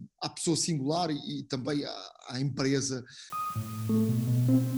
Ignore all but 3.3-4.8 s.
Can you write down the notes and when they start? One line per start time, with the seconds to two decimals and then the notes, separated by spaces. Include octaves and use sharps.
3.32 D#6
3.56 A2
3.89 A3
4.09 B2
4.27 B2
4.49 C4